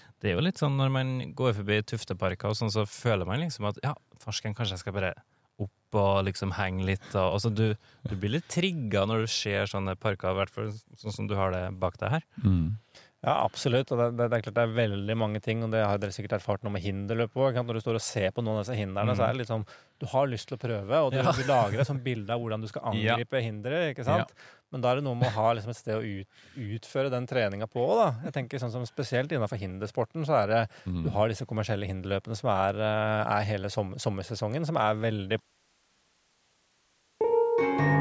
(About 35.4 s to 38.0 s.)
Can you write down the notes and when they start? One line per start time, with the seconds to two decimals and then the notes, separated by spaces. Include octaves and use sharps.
37.21 A4 A#4
37.58 C4 C#4 F#4
37.78 G1 F#4 A#6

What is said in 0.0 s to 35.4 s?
det er jo litt sånn når man går forbi Tufteparker og sånn, så føler man liksom at ja, farsken, kanskje jeg skal bare opp og liksom henge litt. Og, altså, du, du blir litt trigga når du ser sånne parker, i hvert fall sånn som du har det bak deg her. Ja, absolutt. Og det, det, det er klart det er veldig mange ting, og det har dere sikkert erfart noe med hinderløp òg. Når du står og ser på noen av disse hindrene, Mm. så er det litt sånn Du har lyst til å prøve, og du, Ja. du lager et sånt bilde av hvordan du skal angripe hinderet, ikke sant? Men da er det noe med å ha liksom et sted å ut, utføre den treninga på, da. Jeg tenker sånn som Spesielt innenfor hindersporten så er det Mm. Du har disse kommersielle hinderløpene som er, eh, er hele som, sommersesongen, som er veldig